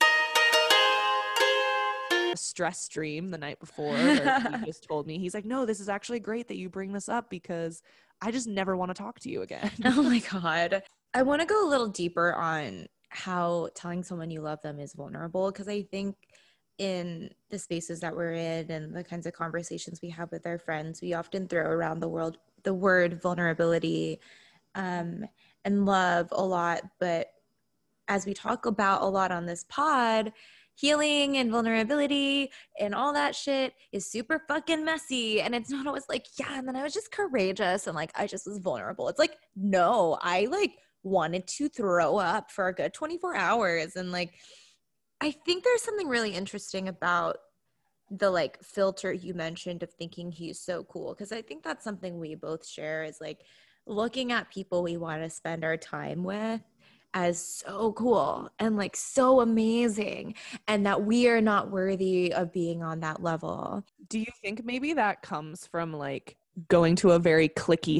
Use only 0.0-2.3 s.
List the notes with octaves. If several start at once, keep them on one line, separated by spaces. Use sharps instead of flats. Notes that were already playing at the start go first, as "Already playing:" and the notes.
A#4 D#5
A#4 D#5
A#4 D#5
G#4 C5
A#4
G#4 C5
F4 A#4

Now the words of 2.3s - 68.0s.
a stress dream the night before. He just told me, he's like, "No, this is actually great that you bring this up because I just never want to talk to you again." Oh my God. I want to go a little deeper on how telling someone you love them is vulnerable because I think in the spaces that we're in and the kinds of conversations we have with our friends, we often throw around the world the word vulnerability um, and love a lot. But as we talk about a lot on this pod, healing and vulnerability and all that shit is super fucking messy. And it's not always like, yeah, and then I was just courageous and like I just was vulnerable. It's like, no, I like wanted to throw up for a good 24 hours. And like, I think there's something really interesting about the like filter you mentioned of thinking he's so cool. Cause I think that's something we both share is like looking at people we want to spend our time with as so cool and like so amazing and that we are not worthy of being on that level. Do you think maybe that comes from like going to a very clicky